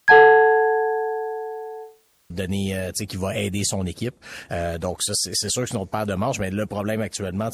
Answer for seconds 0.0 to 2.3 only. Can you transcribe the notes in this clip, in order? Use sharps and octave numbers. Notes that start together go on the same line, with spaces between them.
A4 F#5 A5 G#6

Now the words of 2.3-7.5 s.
donner, euh, tu sais, qui va aider son équipe. Euh, donc ça, c'est sûr que c'est notre paire de manches, mais le problème actuellement,